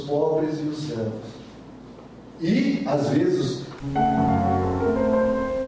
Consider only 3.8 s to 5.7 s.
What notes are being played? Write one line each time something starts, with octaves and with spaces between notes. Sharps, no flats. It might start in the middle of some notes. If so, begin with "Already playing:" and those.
Already playing: C#3
A3 F#5
F#5
F#2
F5
C#4
F#4
C4 A4
A3 A#4
C5
C4
C5
C4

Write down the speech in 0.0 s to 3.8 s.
pobres e os servos. E, às vezes,